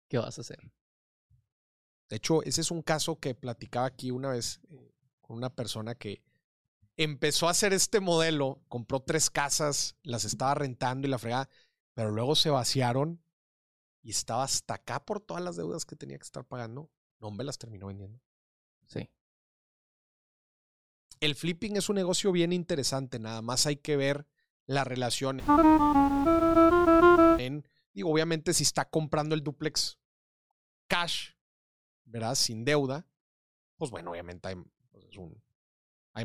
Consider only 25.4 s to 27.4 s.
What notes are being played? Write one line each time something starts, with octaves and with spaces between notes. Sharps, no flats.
D4
E4
D#4
D4
C#4
C#4
E4
E4
E4
F4
E4
F4
E4